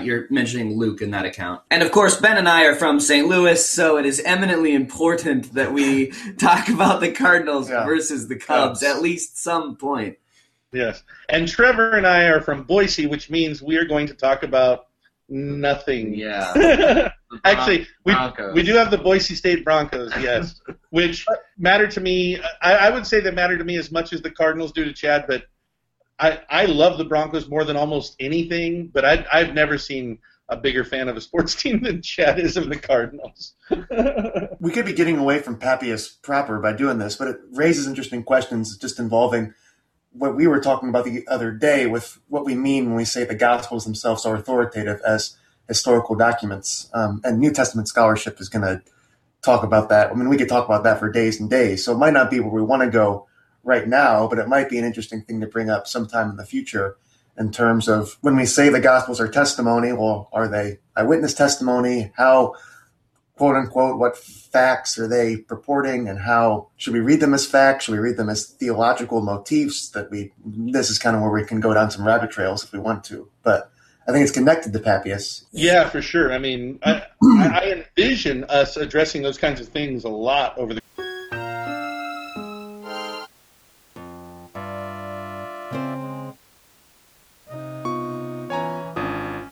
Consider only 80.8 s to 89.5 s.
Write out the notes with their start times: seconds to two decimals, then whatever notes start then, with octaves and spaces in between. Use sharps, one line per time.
80.98 F#4 G#6
81.31 A#2 F5 A#5 G6 E7
81.67 D4 E6
82.36 G#3
82.84 D#4 A4 C5 G5 C6 F6
83.96 F2
84.55 G2 F4 D5 E5
85.71 C#3 C4 C5
86.02 G#3
87.49 C3 D#4
87.85 B3 F4 C#6
88.50 E3 C#4 C#5 G#5 A#5
88.96 G#1 C#4 D4 F4 D#6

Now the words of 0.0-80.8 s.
you're mentioning Luke in that account. And of course, Ben and I are from St. Louis, so it is eminently important that we talk about the Cardinals Yeah. versus the Cubs Cubs. at least some point. Yes. And Trevor and I are from Boise, which means we are going to talk about nothing. Yeah. Bron- Actually, we, Broncos. we do have the Boise State Broncos, yes, which matter to me. I, I would say they matter to me as much as the Cardinals do to Chad, but I, I love the Broncos more than almost anything, but I, I've never seen a bigger fan of a sports team than Chad is of the Cardinals. we could be getting away from Papias proper by doing this, but it raises interesting questions just involving what we were talking about the other day with what we mean when we say the Gospels themselves are authoritative as historical documents. Um, and New Testament scholarship is going to talk about that. I mean, we could talk about that for days and days. So it might not be where we want to go right now, but it might be an interesting thing to bring up sometime in the future in terms of when we say the Gospels are testimony, well, are they eyewitness testimony? How quote unquote, what facts are they purporting and how should we read them as facts? Should we read them as theological motifs that we, this is kind of where we can go down some rabbit trails if we want to. But I think it's connected to Papias. Yeah, for sure. I mean, I, I envision us addressing those kinds of things a lot over the